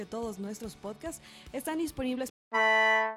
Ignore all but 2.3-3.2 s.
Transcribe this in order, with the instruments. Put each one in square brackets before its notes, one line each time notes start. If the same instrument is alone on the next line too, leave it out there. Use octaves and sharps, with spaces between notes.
[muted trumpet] A3 [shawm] B5